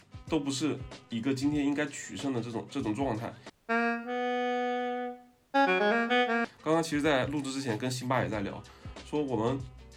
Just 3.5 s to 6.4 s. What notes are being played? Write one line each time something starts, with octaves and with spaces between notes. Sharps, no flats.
A#3
B3
C#4
F#3
G#3
A#3
B3
A#3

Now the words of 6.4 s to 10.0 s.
刚刚其实，在录制之前跟辛巴也在聊，说我们